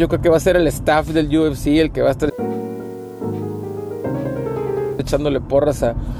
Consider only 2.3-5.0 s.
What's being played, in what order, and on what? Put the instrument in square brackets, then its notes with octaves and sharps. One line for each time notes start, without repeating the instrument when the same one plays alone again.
[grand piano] B4
[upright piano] A2 F#3 A#3 C#4 F#4 [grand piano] A#4
[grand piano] A#4
[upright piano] G#2 D#3 F#3 A#3 [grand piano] A4
[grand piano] G#4
G4
G#4
A#4
[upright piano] C#2 C3 D#3 [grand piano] C5
[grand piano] C#5
C5
A#4
A4
G#4
G4
G#4